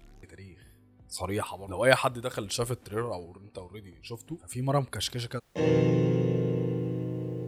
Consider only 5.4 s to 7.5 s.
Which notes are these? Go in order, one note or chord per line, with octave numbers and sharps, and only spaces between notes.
F2 B2 D#3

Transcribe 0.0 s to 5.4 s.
تاريخ صريحة برضه. لو أي حد دخل شاف الـ trailer أو أنت already شفته ففي مرة مكشكشة كده